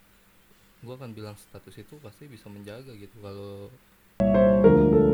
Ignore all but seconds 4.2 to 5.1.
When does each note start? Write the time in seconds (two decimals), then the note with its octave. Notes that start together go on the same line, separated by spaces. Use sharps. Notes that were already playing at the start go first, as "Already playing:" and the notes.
Already playing: C2 A#2 G3 C#5 E5
4.34 C5
4.64 D2 D3 F3 G#3 A#4
4.93 A4